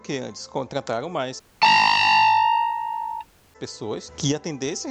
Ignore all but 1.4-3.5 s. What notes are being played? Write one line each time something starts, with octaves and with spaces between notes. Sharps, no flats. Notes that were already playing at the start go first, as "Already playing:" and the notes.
A5 A#5